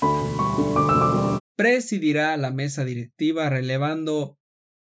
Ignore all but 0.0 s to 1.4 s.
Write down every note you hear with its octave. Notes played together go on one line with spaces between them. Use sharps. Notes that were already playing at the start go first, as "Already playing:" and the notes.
D2 B5
E1
G3 C#6
D3
D2 D6
E6
E1
D6
G3